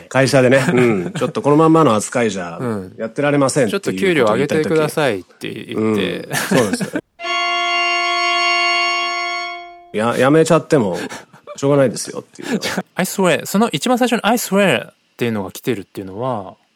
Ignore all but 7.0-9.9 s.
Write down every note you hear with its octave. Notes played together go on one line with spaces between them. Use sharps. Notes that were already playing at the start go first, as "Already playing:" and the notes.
F4 C#6